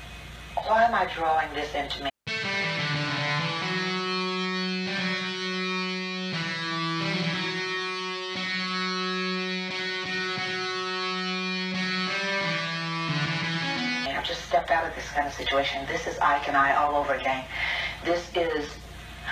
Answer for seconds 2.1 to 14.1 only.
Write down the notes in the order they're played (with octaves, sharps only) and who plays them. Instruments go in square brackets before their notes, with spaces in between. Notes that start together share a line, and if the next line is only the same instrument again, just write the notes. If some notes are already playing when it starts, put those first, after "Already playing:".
[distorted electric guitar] A3
G3
E3
D3
D3
C#3
D3
E3
F#3
G3
F#3
E3
G3
F#3
E3
F#3
F#3
F#3
F#3
F#3
F#3
G3
E3
D3
E3
E3
C#4
B3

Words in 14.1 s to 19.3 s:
I've just stepped out of this kind of situation. This is Ike and I all over again. This is